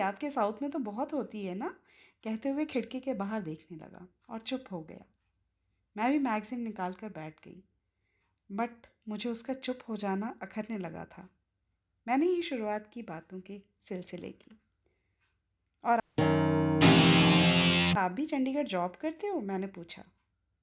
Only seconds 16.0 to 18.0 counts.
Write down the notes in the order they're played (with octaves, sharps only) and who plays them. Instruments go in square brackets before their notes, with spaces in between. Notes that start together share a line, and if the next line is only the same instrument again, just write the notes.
[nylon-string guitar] F#2 D#3
[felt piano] A1 C3 [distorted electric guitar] F2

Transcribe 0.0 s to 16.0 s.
आपके साउथ में तो बहुत होती है ना? कहते हुए खिड़की के बाहर देखने लगा और चुप हो गया। मैं भी मैगज़ीन निकाल कर बैठ गई। बट मुझे उसका चुप हो जाना अखरने लगा था। मैंने ही शुरुआत की बातों के सिलसिले की। और